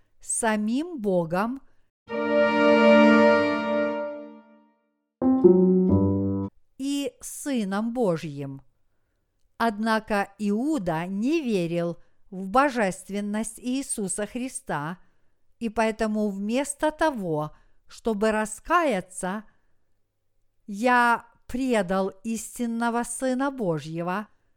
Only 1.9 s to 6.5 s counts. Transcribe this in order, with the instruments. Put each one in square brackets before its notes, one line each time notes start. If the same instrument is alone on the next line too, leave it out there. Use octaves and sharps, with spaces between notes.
[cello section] A3 D4 A#4 D5
[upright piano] C4
F#3
G2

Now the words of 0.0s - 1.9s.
самим Богом